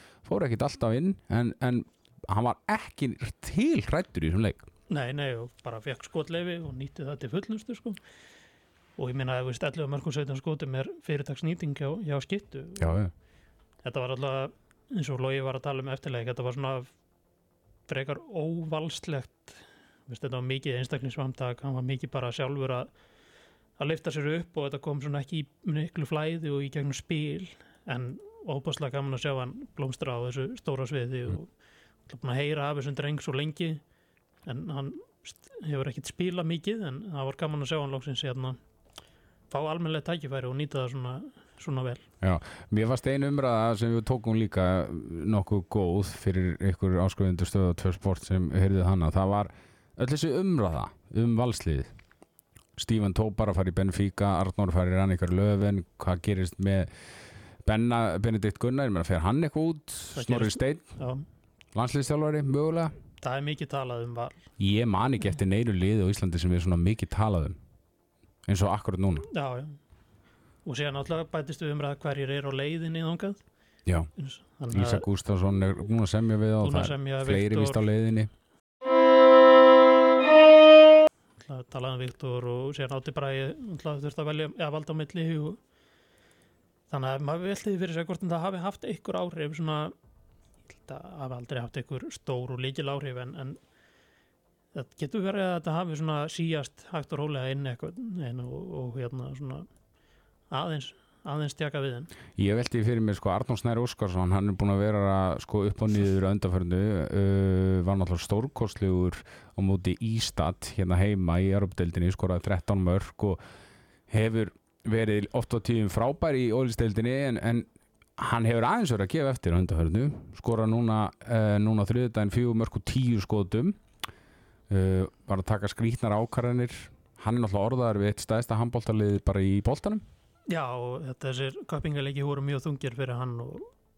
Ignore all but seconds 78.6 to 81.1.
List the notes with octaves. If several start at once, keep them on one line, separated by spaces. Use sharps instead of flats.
C4 E4
D#4 D#5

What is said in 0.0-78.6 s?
fór ekkit alltaf inn en, en hann var ekki til hrættur í þessum leik. Nei, nei, og bara fekk skotleifi og nýtti það til fullnustu sko og ég minna að við stællum mörgum 17 skotum er fyrirtagsnýting hjá, hjá skittu Já, ja. Þetta var alltaf, eins og Lógi var að tala um eftirleik, þetta var svona frekar óvalslegt. Þetta var mikið einstaklingsvamtak hann var mikið bara sjálfur að að lifta sér upp og þetta kom svona ekki í miklu flæði og í gegnum spil. En óbáslega gaman að sjá hann blómstra á þessu stóra sviði mm. og búin að heyra af þessum dreng svo lengi. En hann hefur ekkert spila mikið en það var gaman að sjá hann lóksins hérna fá almenlega tækifæri og nýta það svona, svona vel. Já, mér fannst einu umræða sem við tókum líka nokkuð góð fyrir ykkur áskrifendur stöðu og tvör sport sem heyrðið hana, það var öll þessi umræða um valslið Stífan Tóp bara fari í Benfica Arnór fari í Rannikar Löfven hvað gerist með Benna, Benedikt Gunnar, meina, fer hann eitthvað út? Snorri Steinn, landslýstjálfari mögulega? Það er mikið talað um val. Ég man ekki eftir neyru liði á Íslandi sem er svona mikið talað um eins og akkurat núna. Já, já, og séðan alltaf bætistu umræða hverjir er á leiðinni þángað Ísa Gustafsson er núna semja við á það, fleiri vist á leiðinni.